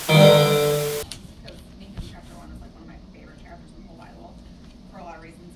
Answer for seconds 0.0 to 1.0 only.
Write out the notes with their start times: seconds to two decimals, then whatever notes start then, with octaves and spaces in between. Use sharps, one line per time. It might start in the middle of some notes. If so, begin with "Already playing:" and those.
0.09 D#3
0.15 G2
0.21 D3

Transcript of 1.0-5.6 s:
because Nahum chapter one is like one of my favorite chapters in the whole Bible for a lot of reasons.